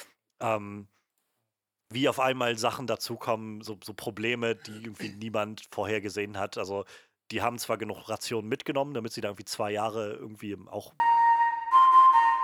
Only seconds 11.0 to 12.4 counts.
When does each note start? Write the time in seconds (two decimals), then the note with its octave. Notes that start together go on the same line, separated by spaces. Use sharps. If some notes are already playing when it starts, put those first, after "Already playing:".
Already playing: A#5
11.72 C6
11.92 C6
12.12 A#5